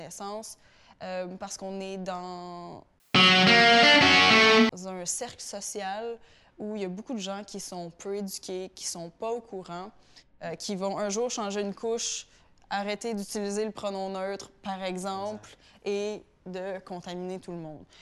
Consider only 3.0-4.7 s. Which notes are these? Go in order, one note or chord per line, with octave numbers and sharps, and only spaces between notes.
F#3
A#3
D4
C#4 F#4
A3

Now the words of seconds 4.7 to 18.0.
un cercle social où il y a beaucoup de gens qui sont peu éduqués, qui sont pas au courant, euh, qui vont un jour changer une couche, arrêter d'utiliser le pronom neutre, par exemple, et de contaminer tout le monde.